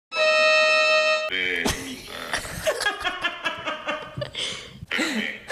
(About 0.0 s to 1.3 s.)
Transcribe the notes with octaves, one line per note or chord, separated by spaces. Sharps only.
D#5 E6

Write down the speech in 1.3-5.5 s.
de. ah, espérame,